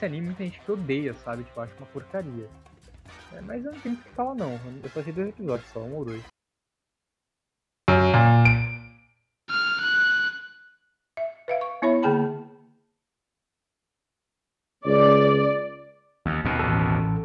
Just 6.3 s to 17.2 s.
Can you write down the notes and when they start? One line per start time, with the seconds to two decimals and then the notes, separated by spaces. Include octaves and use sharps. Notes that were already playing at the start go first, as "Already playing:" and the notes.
7.88 F#2
8.14 A#2
8.45 D7
9.50 F6
9.81 F#6
11.17 E5
11.48 B4 E5 F5
11.61 C#6
11.82 B3 E4 C#5 E5 B5
12.02 D3 A#3 G#4 G5 A5 B5
14.86 C#2 D5
16.26 D#2
16.45 D#2 B2
16.59 A1 A4